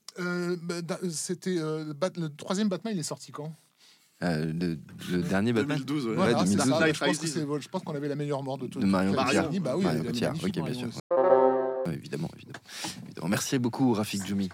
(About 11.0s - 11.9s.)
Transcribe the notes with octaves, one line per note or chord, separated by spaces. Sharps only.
F3
C3
F#3
C3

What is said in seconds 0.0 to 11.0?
Euh, bah, C'était euh, le troisième Batman, il est sorti quand? Euh, le, le dernier Batman 2012, ouais. Voilà, c'est 2012. ça. Dark Je pense, que je qu'on avait la meilleure mort de tout. de Marion Cotillard. Bah oui, Marion elle est Cotillard, magnifique, ok, bien Marion sûr, aussi.